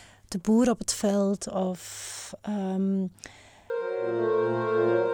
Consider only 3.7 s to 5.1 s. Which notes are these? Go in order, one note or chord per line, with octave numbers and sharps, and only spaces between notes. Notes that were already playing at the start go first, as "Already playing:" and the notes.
Already playing: A#4 C5
F#3
A#2
A3
A#2
A3
A#2
F#3